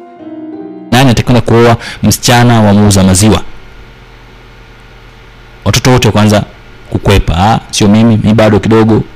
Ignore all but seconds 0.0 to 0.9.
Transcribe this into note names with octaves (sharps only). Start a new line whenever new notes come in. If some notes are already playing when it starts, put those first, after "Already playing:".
Already playing: B3 F4
B2 D#4
E4
B2
G4
F#3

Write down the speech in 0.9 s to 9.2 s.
Nani atakwenda kuoa msichana wa muuza maziwa? Watoto wote kwanza kukwepa ah, sio mimi mimi bado kidogo.